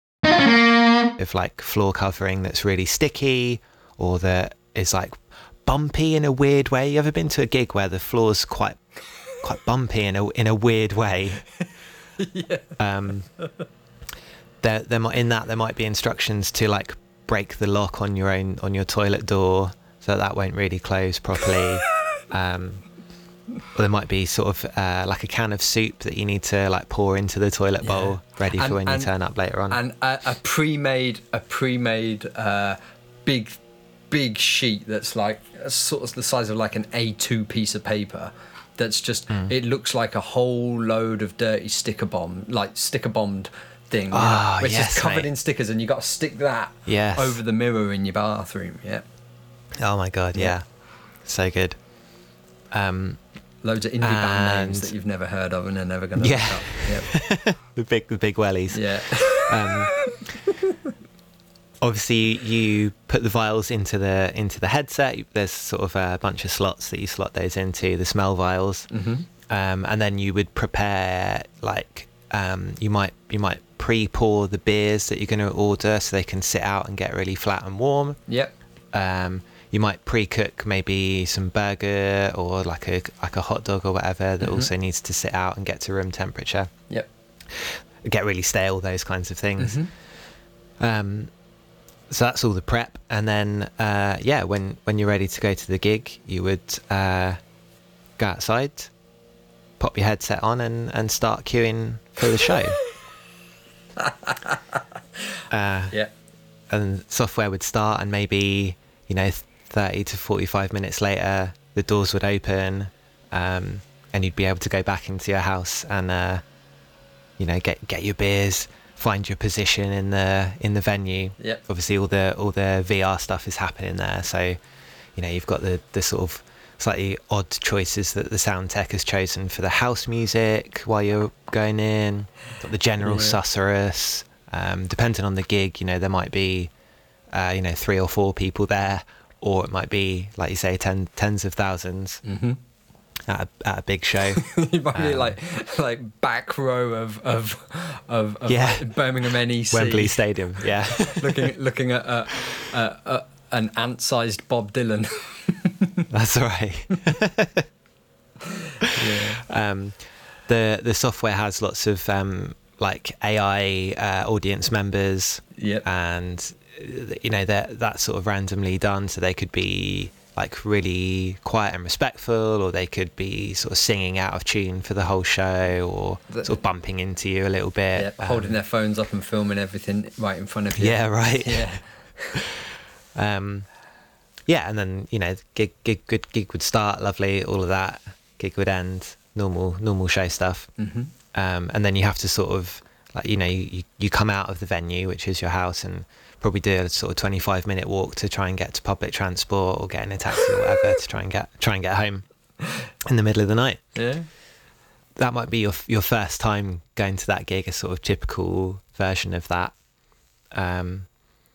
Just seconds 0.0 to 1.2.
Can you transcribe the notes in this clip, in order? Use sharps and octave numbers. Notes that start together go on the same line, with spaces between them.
D#4
F4
C#4
A#3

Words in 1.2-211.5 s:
of like floor covering that's really sticky, or that is like bumpy in a weird way. You ever been to a gig where the floor's quite quite bumpy in a in a weird way? yeah. um, there, there might in that there might be instructions to like break the lock on your own on your toilet door so that, that won't really close properly. um, or there might be sort of uh, like a can of soup that you need to like pour into the toilet bowl, Yeah. ready for when and- you turn up later on. and a, a pre-made a pre-made uh, big big sheet that's like sort of the size of like an A2 piece of paper that's just Hmm. it looks like a whole load of dirty sticker bomb like sticker bombed thing you know, which yes, is covered mate. in stickers and you got to stick that Yes. over the mirror in your bathroom yeah oh my god, yeah, Yeah. so good. Um, loads of indie band names that you've never heard of and are never going to Yeah. look up the big the big wellies. yeah um, obviously you put the vials into the into the headset. There's sort of a bunch of slots that you slot those into the smell vials. Hmm um, and then you would prepare like um, you might you might pre-pour the beers that you're going to order so they can sit out and get really flat and warm. Yep. Um, you might pre-cook maybe some burger or like a like a hot dog or whatever that Mhm. also needs to sit out and get to room temperature. Yep. Get really stale those kinds of things. Mhm. um, so that's all the prep, and then uh, yeah, when when you're ready to go to the gig, you would uh, go outside, pop your headset on, and and start queuing for the show. uh, yeah. and software would start, and maybe you know, thirty to forty-five minutes later, the doors would open, um, and you'd be able to go back into your house and uh, you know get get your beers, find your position in the in the venue. Yep. Obviously, all the all the VR stuff is happening there, so you know you've got the the sort of slightly odd choices that the sound tech has chosen for the house music while you're going in. Got the general Yeah. susurrus. Um, depending on the gig, you know there might be uh, you know three or four people there, or it might be like you say ten, tens of thousands hmm at a, at a big show. you might be Um, like like back row of of of, of Yeah. like Birmingham NEC, Wembley Stadium, yeah. looking looking at a, a, a, an ant-sized Bob Dylan. That's all right. yeah. um, the the software has lots of um, like AI uh, audience members, Yep. and uh, you know that that's sort of randomly done, so they could be like really quiet and respectful, or they could be sort of singing out of tune for the whole show, or The- sort of bumping into you a little bit, Yep. um, Holding their phones up and filming everything right in front of you. Yeah, right. Yeah. um, yeah, and then you know, gig, gig, good gig would start, lovely, all of that. Gig would end, normal, normal show stuff. hmm um, and then you have to sort of like you know you, you come out of the venue which is your house and probably do a sort of 25 minute walk to try and get to public transport or get in a taxi or whatever to try and get try and get home in the middle of the night. Yeah. that might be your your first time going to that gig a sort of typical version of that. Um,